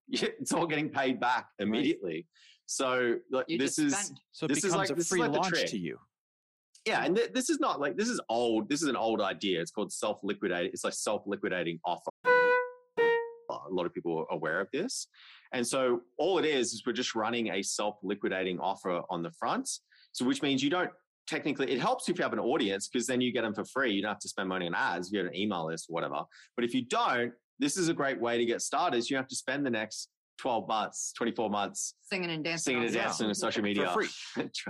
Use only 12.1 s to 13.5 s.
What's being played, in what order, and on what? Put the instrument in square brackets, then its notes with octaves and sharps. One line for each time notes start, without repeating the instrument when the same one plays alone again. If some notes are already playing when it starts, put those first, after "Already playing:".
[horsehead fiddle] B4
A#4